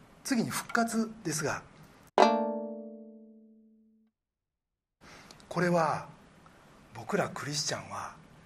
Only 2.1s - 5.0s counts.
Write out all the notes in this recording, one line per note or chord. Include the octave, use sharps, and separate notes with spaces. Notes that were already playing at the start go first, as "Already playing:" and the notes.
A3 A#3 D4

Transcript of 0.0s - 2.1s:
次に復活ですが